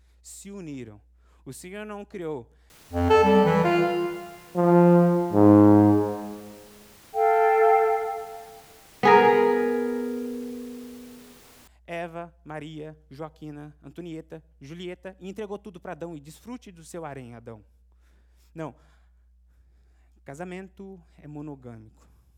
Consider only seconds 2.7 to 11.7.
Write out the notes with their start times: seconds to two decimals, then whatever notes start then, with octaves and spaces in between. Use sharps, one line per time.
2.92 F2
3.10 A4
3.24 G3
3.45 E3
3.64 F4
4.56 F3
5.33 G#2
7.13 A4 F5 G5
9.03 B3 G#4 A#4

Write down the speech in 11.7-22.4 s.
Eva, Maria, Joaquina, Antonieta, Julieta e entregou tudo para Adão e desfrute do seu harém, Adão. Não. Casamento é monogâmico.